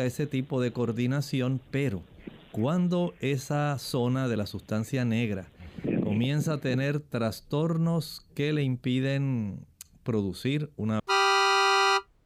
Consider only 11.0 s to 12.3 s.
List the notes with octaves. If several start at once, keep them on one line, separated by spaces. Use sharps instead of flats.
G4 B5 D#6 F6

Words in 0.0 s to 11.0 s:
a ese tipo de coordinación, pero cuando esa zona de la sustancia negra comienza a tener trastornos que le impiden producir una